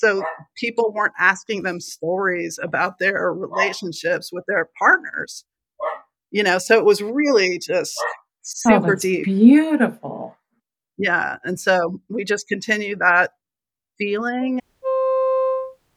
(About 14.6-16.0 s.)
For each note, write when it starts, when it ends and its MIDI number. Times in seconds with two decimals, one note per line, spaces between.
14.85 15.68 72